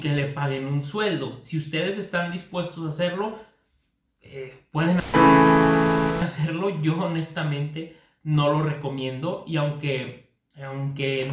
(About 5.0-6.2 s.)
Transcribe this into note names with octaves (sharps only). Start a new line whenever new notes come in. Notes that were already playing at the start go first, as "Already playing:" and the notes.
C#3 E3 A3 B5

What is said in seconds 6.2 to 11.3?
hacerlo. Yo honestamente no lo recomiendo. Y aunque, aunque